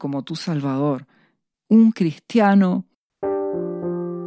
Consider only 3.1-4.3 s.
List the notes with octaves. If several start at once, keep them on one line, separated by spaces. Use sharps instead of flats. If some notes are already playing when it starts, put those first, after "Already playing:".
D4 G4
F3
F3